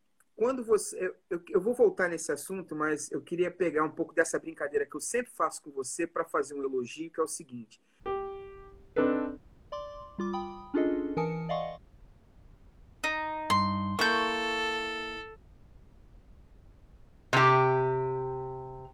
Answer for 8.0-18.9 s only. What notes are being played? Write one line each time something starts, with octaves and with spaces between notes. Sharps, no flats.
G4
C4 D4 D#4 A4 B4
D5 C6 D6
G3 F4 D6
G5 B5 D#6
C#4 D4 F4 G#4 A4 D#5
E3 A#4 G#5 A5 D#6 C#7
D5 D#5 F5 F#5 C6 C#6
D#4
G2 C6
A#3 E4 A4 A#4 C#6 G6
C3 G4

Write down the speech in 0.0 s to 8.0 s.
quando você. Eu, eu, vou voltar nesse assunto, mas eu queria pegar um pouco dessa brincadeira que eu sempre faço com você para fazer um elogio, que é o seguinte.